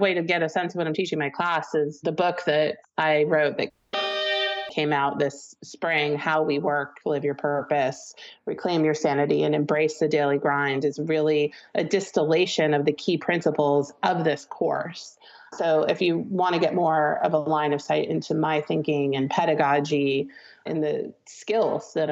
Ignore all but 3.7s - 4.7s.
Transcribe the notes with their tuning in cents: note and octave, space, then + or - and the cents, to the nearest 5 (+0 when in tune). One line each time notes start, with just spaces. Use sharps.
G4 +0 D#5 -20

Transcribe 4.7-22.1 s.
came out this spring, How We Work, Live Your Purpose, Reclaim Your Sanity, and Embrace the Daily Grind, is really a distillation of the key principles of this course. So, if you want to get more of a line of sight into my thinking and pedagogy and the skills that